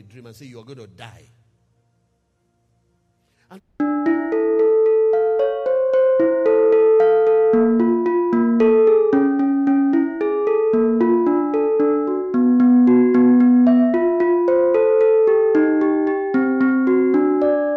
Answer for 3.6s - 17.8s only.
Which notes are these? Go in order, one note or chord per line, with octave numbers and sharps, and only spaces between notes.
D4
E4
A4
A4
A4
F5
C#5
C5
C5
E4
A4
A4
F5
A4
A#3
F4
F4
A#3
A4
G#4
C#4
C#4
C#4
E4
G#4
A4
A#3
F4
D4
A4
D4
F#4
B3
B3
F#4
B3
B3
E5
F4
F4
C5
A4
A4
G4
D#4
G4
G4
C4
C4
F#4
D4
D5